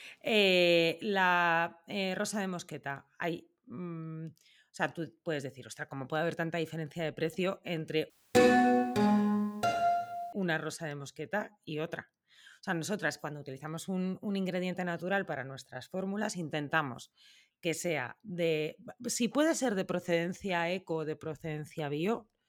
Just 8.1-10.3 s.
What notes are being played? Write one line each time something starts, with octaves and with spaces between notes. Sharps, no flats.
B3 F#4
G#3
F5